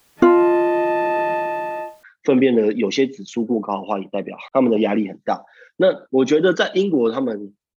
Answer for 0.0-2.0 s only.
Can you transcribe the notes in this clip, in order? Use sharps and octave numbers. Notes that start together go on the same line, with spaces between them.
F4 D#5 A5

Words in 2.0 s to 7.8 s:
粪便的有些指数过高的话，也代表它们的压力很大。那我觉得在英国，他们